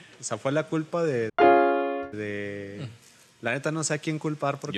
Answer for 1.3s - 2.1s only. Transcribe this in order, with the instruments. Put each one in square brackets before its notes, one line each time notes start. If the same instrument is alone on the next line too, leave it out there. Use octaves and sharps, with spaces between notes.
[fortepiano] C#4 F4 G#4 F5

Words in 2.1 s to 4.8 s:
de- La neta no sé a quién culpar porque.